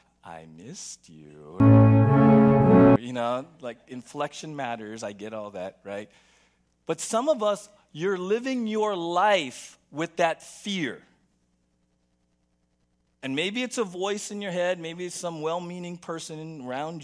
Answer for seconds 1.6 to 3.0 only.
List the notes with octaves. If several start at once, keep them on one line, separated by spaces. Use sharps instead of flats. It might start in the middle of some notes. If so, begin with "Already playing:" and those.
Already playing: A2 A3 C#4
C#3 A3 C#4
B2 F#3 A3 C#4